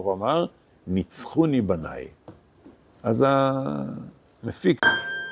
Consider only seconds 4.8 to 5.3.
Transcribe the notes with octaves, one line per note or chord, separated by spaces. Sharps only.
G6